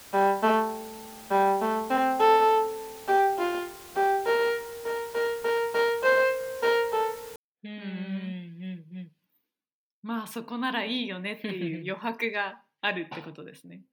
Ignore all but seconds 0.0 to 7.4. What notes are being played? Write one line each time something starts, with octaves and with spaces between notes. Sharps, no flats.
G3
A3
G3
A3
C4
A4
G4
F4
G4
A#4
A#4
A#4
A#4
A#4
C5
A#4
A4